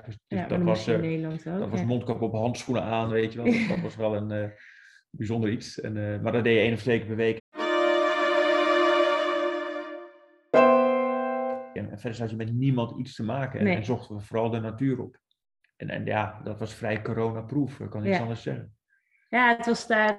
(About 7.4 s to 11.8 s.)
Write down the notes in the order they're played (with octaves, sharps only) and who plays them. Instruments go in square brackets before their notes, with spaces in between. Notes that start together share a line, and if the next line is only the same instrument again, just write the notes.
[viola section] D#4 F4 D5
[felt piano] B3 C5 E5 G5 C6 E7